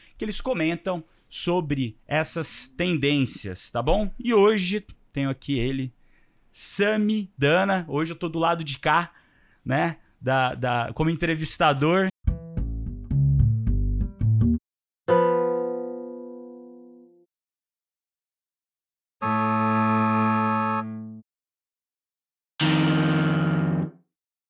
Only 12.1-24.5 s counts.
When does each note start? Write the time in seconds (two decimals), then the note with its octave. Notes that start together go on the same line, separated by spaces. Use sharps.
12.27 E3
12.57 A1
12.86 G1
13.11 C#2
13.39 A2
13.67 G1
14.01 G3
14.21 A2
14.41 D#2
15.08 F3 B3 B4
19.22 A2 A4 C#5 D#6
22.61 F2 D#3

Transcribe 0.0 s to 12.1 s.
que eles comentam sobre essas tendências, tá bom? E hoje tenho aqui ele, Sami Dana. Hoje eu tô do lado de cá, né? Da, da, como entrevistador.